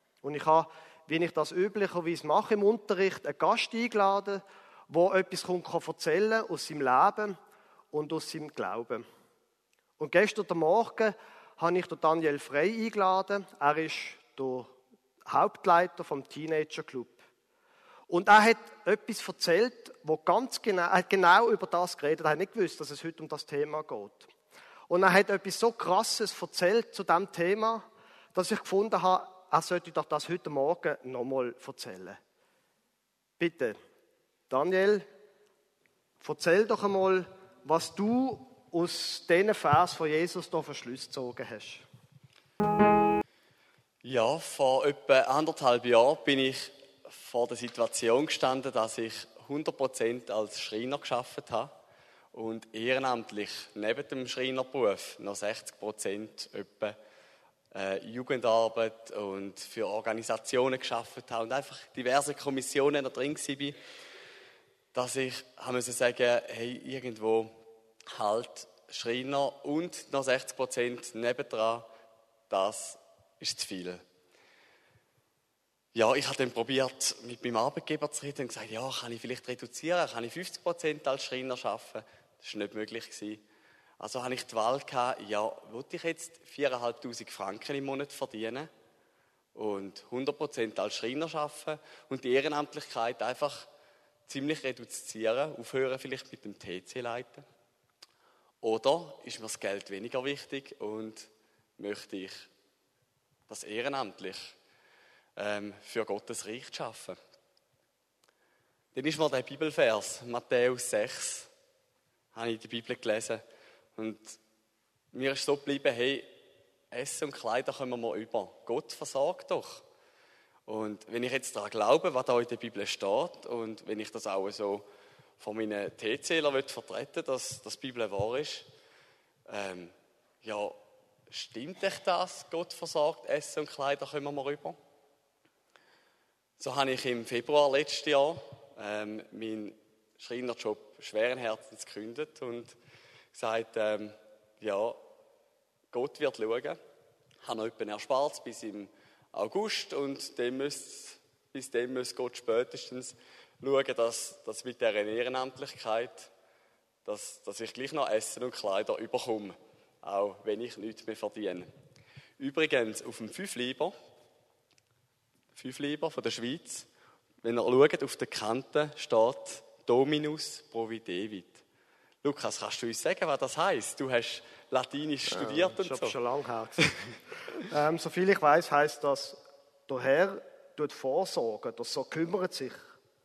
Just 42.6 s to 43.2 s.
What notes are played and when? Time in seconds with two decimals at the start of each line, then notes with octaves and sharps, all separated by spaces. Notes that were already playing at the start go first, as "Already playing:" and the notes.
Already playing: E3 G#3
42.79 G#3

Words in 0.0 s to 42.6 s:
Und ich habe wie ich das üblicherweise mache im Unterricht, einen Gast eingeladen, der etwas kann erzählen aus seinem Leben und aus seinem Glauben. Und gestern Morgen habe ich Daniel Frey eingeladen. Er ist der Hauptleiter vom Teenager Club. Und er hat etwas erzählt, wo ganz genau, er hat genau über das geredet. Er hat nicht gewusst, dass es heute um das Thema geht. Und er hat etwas so Krasses erzählt zu dem Thema, dass ich gefunden habe, er sollte doch das heute Morgen nochmal erzählen. Bitte, Daniel, erzähl doch einmal, was du aus diesen Vers von Jesus hier Verschluss gezogen hast.